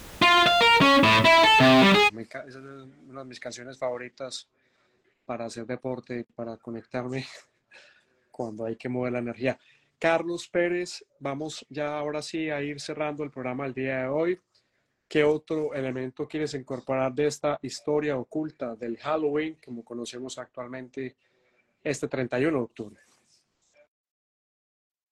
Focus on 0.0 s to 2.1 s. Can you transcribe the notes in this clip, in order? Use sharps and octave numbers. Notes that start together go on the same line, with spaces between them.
F4
F5
A#4
C#4
A2
E4
A4
C3
G3
G#4